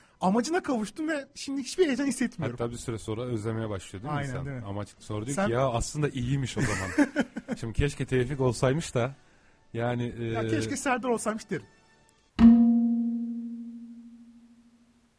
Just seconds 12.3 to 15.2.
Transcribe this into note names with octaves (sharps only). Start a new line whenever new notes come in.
A#3 B3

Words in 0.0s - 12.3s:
Amacına kavuştun ve şimdi hiçbir heyecan hissetmiyorum. Hatta bir süre sonra özlemeye başlıyor değil mi Aynen, insan? değil mi? Amaç sonra diyor Sen- ki ya aslında iyiymiş o zaman. Şimdi keşke Tevfik olsaymış da yani Ya e, keşke Serdar olsaymış derim.